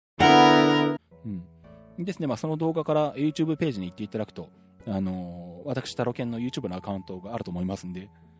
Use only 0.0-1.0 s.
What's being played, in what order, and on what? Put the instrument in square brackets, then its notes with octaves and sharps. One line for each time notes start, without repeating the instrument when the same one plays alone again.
[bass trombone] D3 [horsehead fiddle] B3 E4 [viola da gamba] A#4 [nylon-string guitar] F#5